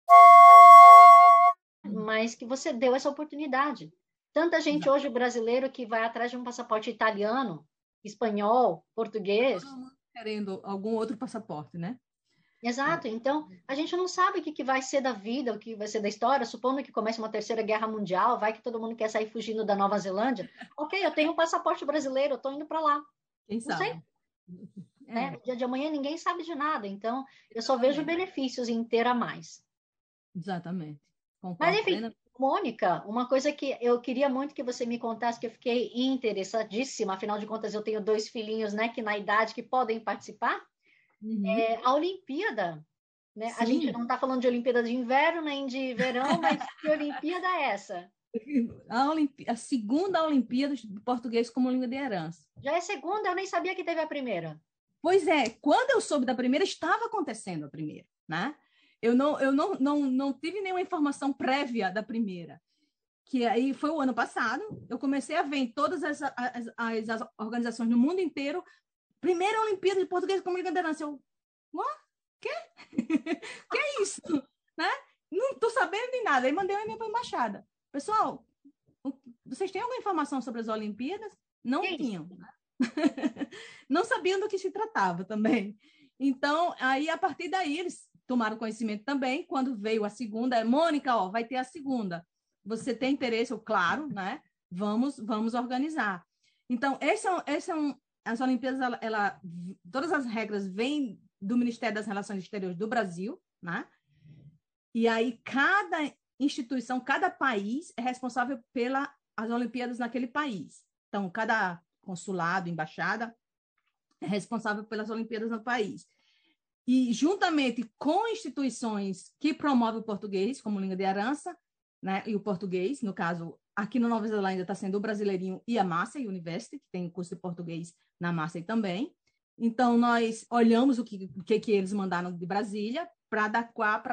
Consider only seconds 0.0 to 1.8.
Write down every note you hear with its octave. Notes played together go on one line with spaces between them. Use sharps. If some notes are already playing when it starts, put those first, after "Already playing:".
F5 C#6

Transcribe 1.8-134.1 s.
Uhum. Mas que você deu essa oportunidade. Tanta gente hoje brasileiro que vai atrás de um passaporte italiano espanhol, português. Querendo algum outro passaporte, né? Exato. Então, a gente não sabe o que, que vai ser da vida, o que vai ser da história. Supondo que comece uma terceira guerra mundial, vai que todo mundo quer sair fugindo da Nova Zelândia. Ok, eu tenho um passaporte brasileiro, eu estou indo para lá. Quem não sabe? Sei. É. Né? No dia de amanhã ninguém sabe de nada. Então, eu só vejo benefícios em ter a mais. Exatamente. Concordo Mas, enfim, Mônica, uma coisa que eu queria muito que você me contasse, que eu fiquei interessadíssima, afinal de contas eu tenho dois filhinhos, né, que na idade que podem participar, uhum. é a Olimpíada. Né? A gente não está falando de Olimpíada de inverno nem de verão, mas que Olimpíada é essa? A, a segunda Olimpíada de Português como língua de herança. Já é segunda? Eu nem sabia que teve a primeira. Pois é, quando eu soube da primeira, estava acontecendo a primeira, né? Eu não, eu não, não, não tive nenhuma informação prévia da primeira. Que aí foi o ano passado, eu comecei a ver em todas as, as, as, as organizações no mundo inteiro, primeira Olimpíada de Português como liderança. Eu, what? Quê? que é isso? né? Não estou sabendo de nada. Aí mandei um e-mail para a embaixada. Pessoal, vocês têm alguma informação sobre as Olimpíadas? Não que tinham. Né? não sabiam do que se tratava também. Então, aí, a partir daí, eles tomaram conhecimento também. Quando veio a segunda, é, Mônica, ó, vai ter a segunda. Você tem interesse? Eu, claro, né? Vamos, vamos organizar. Então, esse é, esse é um, as Olimpíadas, ela, ela, todas as regras vêm do Ministério das Relações Exteriores do Brasil, né? E aí cada instituição, cada país é responsável pelas Olimpíadas naquele país. Então, cada consulado, embaixada é responsável pelas Olimpíadas no país e juntamente com instituições que promovem o português como língua de herança, né, e o português, no caso, aqui na Nova Zelândia está sendo o Brasileirinho e a Massey University, que tem curso de português na Massey também. Então, nós olhamos o que, o que, que eles mandaram de Brasília para adequar para